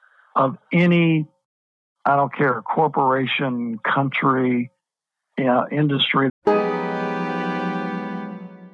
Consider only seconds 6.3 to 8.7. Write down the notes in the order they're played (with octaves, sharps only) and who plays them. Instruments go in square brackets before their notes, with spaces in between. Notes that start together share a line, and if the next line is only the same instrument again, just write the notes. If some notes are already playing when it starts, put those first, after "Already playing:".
[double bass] F3 F#3 [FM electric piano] G#3 D#4 [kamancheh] B3 G4 [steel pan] G#4